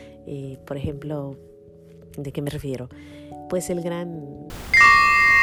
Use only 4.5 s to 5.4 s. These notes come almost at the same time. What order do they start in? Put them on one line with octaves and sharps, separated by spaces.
C7 A#6 D6 C#6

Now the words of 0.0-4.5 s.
Eh, por ejemplo, ¿de qué me refiero? Pues el gran